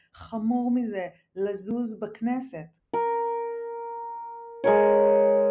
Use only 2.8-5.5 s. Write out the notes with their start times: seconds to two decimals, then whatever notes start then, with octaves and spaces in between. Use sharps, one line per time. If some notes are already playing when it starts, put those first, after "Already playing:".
2.93 A#4
4.64 G#3 A#4 C#5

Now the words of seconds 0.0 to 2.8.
חמור מזה, לזוז בכנסת.